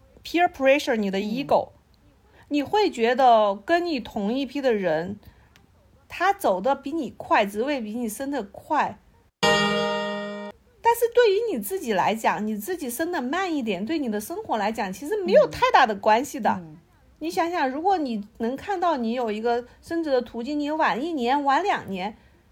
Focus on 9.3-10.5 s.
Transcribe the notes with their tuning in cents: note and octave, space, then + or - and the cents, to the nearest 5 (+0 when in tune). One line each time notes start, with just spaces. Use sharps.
G#3 -25 A#4 +0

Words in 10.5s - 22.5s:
但是对于你自己来讲，你自己升的慢一点，对你的生活来讲，其实没有太大的关系的。你想想，如果你能看到你有一个升职的途径，你晚一年、晚两年，